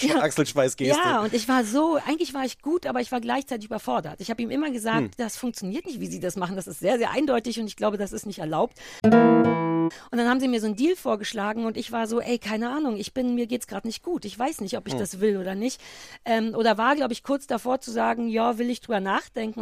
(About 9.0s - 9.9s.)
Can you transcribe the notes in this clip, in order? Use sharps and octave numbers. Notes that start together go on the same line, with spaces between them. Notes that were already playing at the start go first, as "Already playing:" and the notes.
A3
E3 A#3
E3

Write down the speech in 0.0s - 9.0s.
Das- ja. Achselschweißgeste. Ja, und ich war so, eigentlich war ich gut, aber ich war gleichzeitig überfordert. Ich habe ihm immer gesagt, Hm. das funktioniert nicht, wie sie das machen. Das ist sehr, sehr eindeutig und ich glaube, das ist nicht erlaubt.